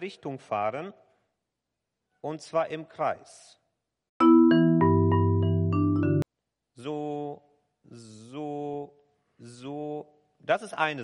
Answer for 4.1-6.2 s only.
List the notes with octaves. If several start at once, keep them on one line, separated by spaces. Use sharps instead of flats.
B3 E4
E3
G2
G2
E3
D4
E4
D3 F#4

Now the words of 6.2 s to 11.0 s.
So, so, so. Das ist eine